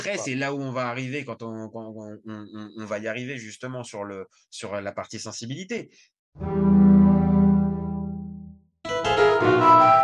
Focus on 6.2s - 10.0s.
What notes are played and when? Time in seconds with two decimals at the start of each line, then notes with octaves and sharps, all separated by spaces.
6.39 E2 G3
8.85 E4 B4
9.05 G#4 A4 C5 F5
9.17 E4 F4 G#4 A#4
9.41 B1 A#2 F4 F#4
9.60 E5 B5
9.80 G5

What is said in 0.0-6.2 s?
Après, c'est là où on va arriver quand on quand on, on, on- on va y arriver justement sur le sur la partie sensibilité.